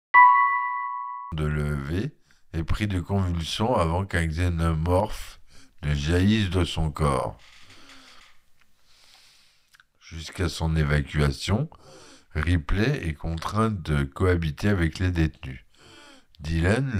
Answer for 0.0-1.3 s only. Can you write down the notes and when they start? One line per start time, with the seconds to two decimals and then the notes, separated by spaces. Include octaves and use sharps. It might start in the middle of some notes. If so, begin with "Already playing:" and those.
0.14 B5 C#6 B6